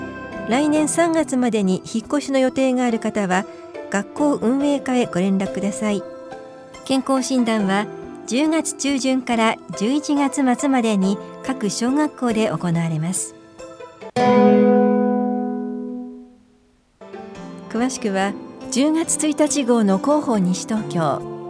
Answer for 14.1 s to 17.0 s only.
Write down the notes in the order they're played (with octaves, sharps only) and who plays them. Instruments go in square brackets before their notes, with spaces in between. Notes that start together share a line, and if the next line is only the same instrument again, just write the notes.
[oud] G#3 B3